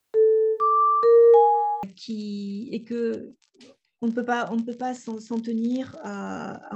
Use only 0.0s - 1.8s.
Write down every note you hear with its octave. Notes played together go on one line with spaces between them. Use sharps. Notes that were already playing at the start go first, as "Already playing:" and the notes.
A4
D6
A#4
G#5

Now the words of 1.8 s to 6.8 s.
qui, et que on ne peut pas, on ne peut pas s'en tenir à,